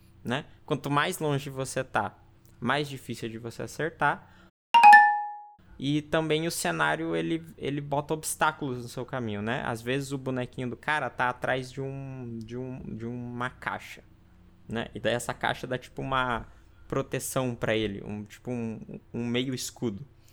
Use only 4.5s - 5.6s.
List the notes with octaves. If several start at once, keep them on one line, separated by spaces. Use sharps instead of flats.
A#5
G#5
A6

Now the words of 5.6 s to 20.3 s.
E também o cenário ele, ele bota obstáculos no seu caminho, né? Às vezes o bonequinho do cara tá atrás de um de, um, de uma caixa né? E daí essa caixa dá tipo uma proteção para ele, um tipo um, um meio escudo.